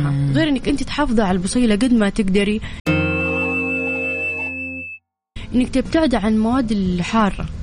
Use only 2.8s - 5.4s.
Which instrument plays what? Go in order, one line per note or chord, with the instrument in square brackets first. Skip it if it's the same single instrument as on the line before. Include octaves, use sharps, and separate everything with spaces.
[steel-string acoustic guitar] F2 C4 [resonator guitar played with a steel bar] D#3 [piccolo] E7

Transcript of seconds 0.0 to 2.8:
مم. غير إنك أنت تحافظي على البصيلة قد ما تقدري